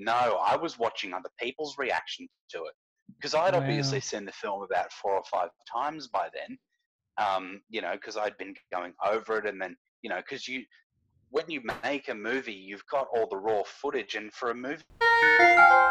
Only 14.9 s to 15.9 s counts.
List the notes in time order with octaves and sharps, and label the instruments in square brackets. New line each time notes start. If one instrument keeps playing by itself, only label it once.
[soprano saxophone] A#4
[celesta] F#6 A6 C#7
[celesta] F4 [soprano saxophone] F5
[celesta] G5 G#5 F6
[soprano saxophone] C5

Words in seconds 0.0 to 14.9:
No, I was watching other people's reaction to it because I'd obviously seen the film about four or five times by then. Um, you know, because I'd been going over it, and then you know, because you when you make a movie, you've got all the raw footage, and for a movie